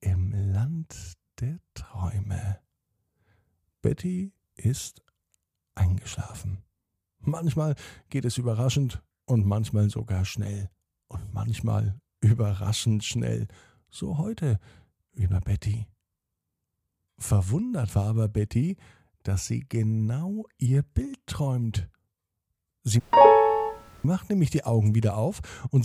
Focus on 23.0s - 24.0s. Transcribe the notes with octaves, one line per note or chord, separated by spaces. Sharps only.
A4 C#5 G#5 A#5